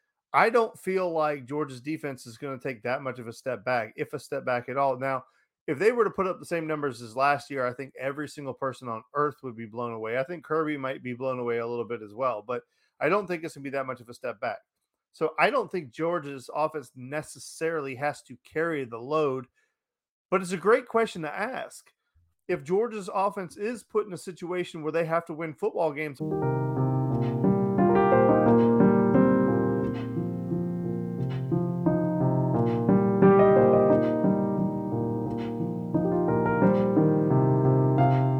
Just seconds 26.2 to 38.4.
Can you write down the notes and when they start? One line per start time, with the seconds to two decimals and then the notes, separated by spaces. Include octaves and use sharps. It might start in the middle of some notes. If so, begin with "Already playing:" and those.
Already playing: D#3 G3
26.31 G4
26.42 C3 A#4
26.76 C3
27.10 A#2
27.44 G3
27.78 G3 F4
27.89 A#4
27.95 G4
28.12 A#2 C5
28.29 D#4
28.46 A#2 A#3
28.80 G3
29.14 G3 C4
29.48 A#2
29.82 A#2
30.16 F3
30.51 F3
30.84 A#2
31.18 C3
31.52 F3
31.86 F3 D#4
32.20 C3
32.54 A#2
32.89 G3
33.22 G3 G4
33.39 D#5
33.56 A#2 C5
33.73 D#5
33.90 A#2 D#4
34.24 G3
34.58 G3
34.92 A#2
35.26 A#2
35.60 F3
35.94 F3 D#4
36.04 G4
36.11 F4
36.28 A#2 A#4
36.46 A#4
36.62 G3 C5
36.96 D#3
37.30 C3
37.65 C3
37.98 C3 F5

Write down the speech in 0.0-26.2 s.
I don't feel like Georgia's defense is going to take that much of a step back, if a step back at all. Now, if they were to put up the same numbers as last year, I think every single person on earth would be blown away. I think Kirby might be blown away a little bit as well, but I don't think it's going to be that much of a step back. So I don't think Georgia's offense necessarily has to carry the load, but it's a great question to ask. If Georgia's offense is put in a situation where they have to win football games,